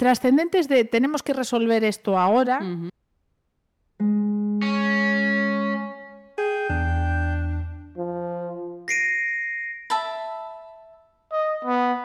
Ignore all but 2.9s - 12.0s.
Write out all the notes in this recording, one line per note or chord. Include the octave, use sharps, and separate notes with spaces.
G#3
C#4
G#4 G5
E2 D4
F3
A#6 C7 D7 D#7
E5 A5 B5
D#5
B3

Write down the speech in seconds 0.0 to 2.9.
Trascendentes de tenemos que resolver esto ahora